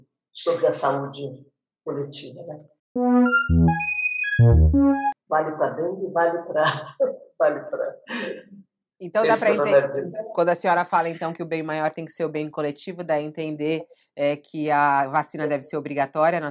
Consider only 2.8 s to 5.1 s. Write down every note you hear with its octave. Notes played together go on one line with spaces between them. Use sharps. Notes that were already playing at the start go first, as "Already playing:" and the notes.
B3
F6
E2
G#5
D#7
G#6
A#2
D#2
C#4
G#5